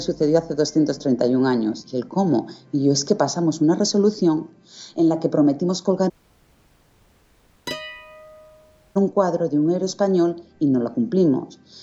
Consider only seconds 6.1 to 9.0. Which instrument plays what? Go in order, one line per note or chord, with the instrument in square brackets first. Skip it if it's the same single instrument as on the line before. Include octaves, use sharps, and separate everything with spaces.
[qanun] D#5 B5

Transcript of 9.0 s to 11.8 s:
un cuadro de un héroe español y no lo cumplimos.